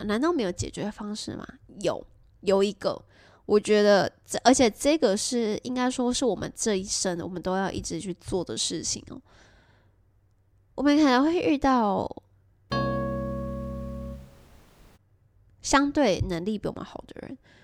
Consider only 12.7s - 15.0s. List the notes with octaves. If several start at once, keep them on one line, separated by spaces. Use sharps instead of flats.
C2 A#3 C#5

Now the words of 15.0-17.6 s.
相对能力比我们好的人，